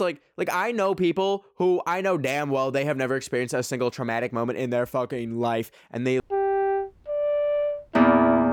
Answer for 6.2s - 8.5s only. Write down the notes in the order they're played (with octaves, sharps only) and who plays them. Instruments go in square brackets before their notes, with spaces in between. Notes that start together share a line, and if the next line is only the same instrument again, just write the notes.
[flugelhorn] G4
D5
[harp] E2 A#2 C4 [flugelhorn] E4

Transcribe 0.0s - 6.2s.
like like i know people who i know damn well they have never experienced a single traumatic moment in their fucking life and they